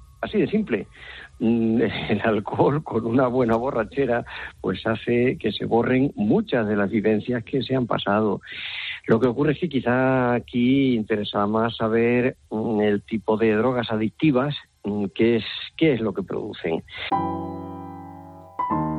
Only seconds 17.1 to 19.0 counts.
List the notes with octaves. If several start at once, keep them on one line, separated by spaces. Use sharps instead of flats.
F#2 E3 G5 B5
B5
D#2 D#3 A5 C6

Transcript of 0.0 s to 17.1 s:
Así de simple. Mm, El alcohol con una buena borrachera pues hace que se borren muchas de las vivencias que se han pasado. Lo que ocurre es que quizá aquí interesa más saber mm, el tipo de drogas adictivas, mm, qué es, qué es lo que producen.